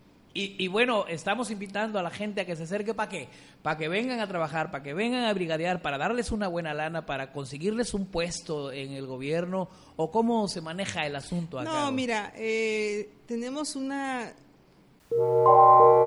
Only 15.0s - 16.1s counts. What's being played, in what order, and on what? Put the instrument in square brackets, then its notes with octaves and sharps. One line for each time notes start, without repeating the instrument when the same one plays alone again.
[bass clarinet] B2 [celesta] A#4
[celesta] D5 G5 C6
A#4